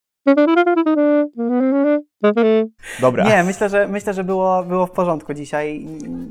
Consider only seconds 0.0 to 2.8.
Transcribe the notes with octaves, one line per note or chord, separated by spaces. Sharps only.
C#4
D4
E4
F4
F4
E4
D#4
D4
A#3
B3
C4
C#4
D4
G#3
A#3
A3